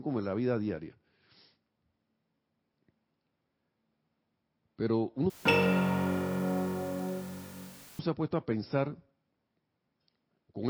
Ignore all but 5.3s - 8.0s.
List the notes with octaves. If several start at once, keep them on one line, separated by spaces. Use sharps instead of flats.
F#1 F#2 F#3 A#4 E7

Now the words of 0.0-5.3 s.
como en la vida diaria. Pero uno